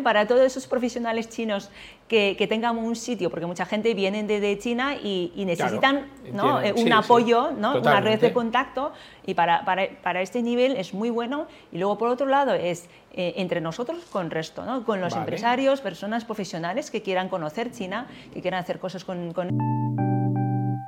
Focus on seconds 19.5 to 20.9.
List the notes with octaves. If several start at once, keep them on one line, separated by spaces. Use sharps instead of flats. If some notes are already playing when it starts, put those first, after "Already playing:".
Already playing: B2 A3 D4
A5
B2 G3 D4 G5
G5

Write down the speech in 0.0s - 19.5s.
Para todos esos profesionales chinos que, tengan un sitio, porque mucha gente viene de, China y, necesitan eh, un apoyo, ¿no? una red de contacto, y para, para, este nivel es muy bueno. Y luego, por otro lado, es eh, entre nosotros con el resto, ¿no? con los empresarios, personas profesionales que quieran conocer China, que quieran hacer cosas con, con